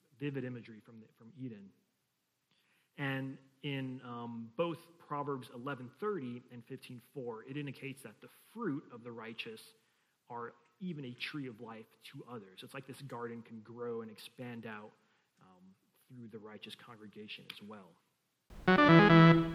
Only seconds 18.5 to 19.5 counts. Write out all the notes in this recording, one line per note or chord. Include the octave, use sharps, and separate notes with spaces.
F#3
D4
E3
G#3
E3